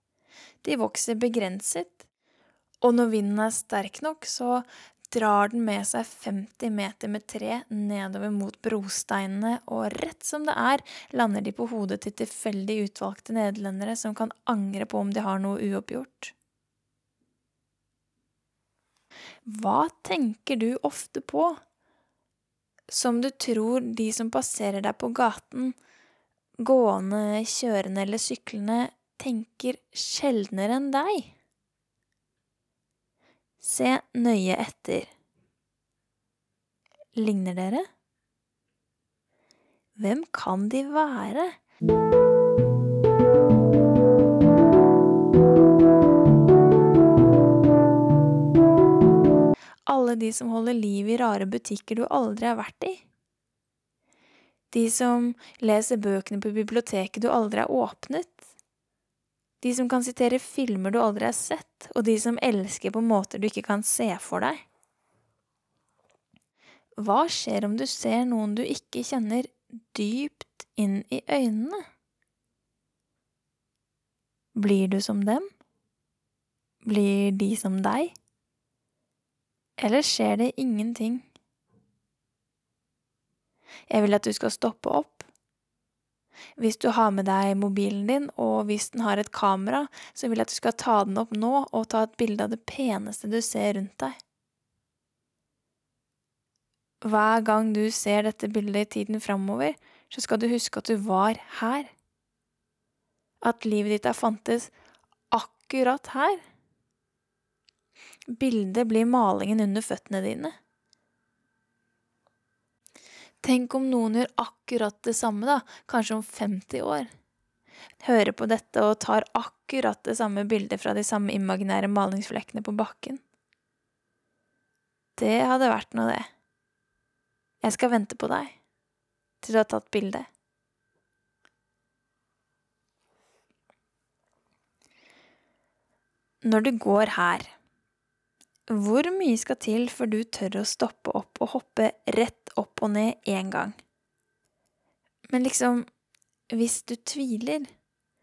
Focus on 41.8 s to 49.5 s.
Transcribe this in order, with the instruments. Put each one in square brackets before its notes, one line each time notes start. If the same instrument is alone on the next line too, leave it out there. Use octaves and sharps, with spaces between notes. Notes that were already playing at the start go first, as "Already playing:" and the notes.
Already playing: [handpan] E3 A3
A4
B4
B2 B3
A4
B3
D4
B2 A3
D4
B3
D4
E3 A3 D4
E4
F#4
E3 B3 F#4
E4
E4
D4
D3 A3
F#4
A4
E4
B2 B3 E4
D4
D4
D3 B3
E4
F#4
E3 A3 F#4
D4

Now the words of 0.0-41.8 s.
De vokser begrenset, og når vinden er sterk nok, så drar den med seg 50 meter med tre nedover mot brosteinene, og rett som det er, lander de på hodet til tilfeldig utvalgte nederlendere som kan angre på om de har noe uoppgjort. Hva tenker du ofte på, som du tror de som passerer deg på gaten, gående, kjørende eller syklende, tenker sjeldnere enn deg? Se nøye etter. Ligner dere? Hvem kan de være,